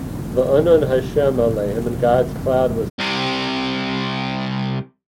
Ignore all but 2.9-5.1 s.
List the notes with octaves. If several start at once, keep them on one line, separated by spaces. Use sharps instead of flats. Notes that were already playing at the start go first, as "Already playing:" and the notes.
C2 C3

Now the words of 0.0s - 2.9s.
V'anon Hashem aleihim, and God's cloud was